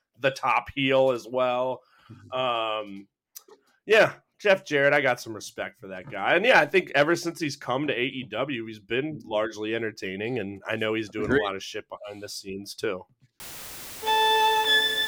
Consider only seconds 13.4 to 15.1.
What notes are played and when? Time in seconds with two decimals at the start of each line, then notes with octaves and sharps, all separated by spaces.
14.03 A4 A5
14.67 A6